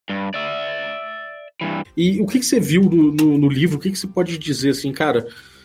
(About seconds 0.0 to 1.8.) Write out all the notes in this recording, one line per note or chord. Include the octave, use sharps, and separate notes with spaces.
G2
D5 E5
G2 E3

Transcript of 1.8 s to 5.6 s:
E o que, que você viu no, no- no livro? O que, que você pode dizer assim, cara?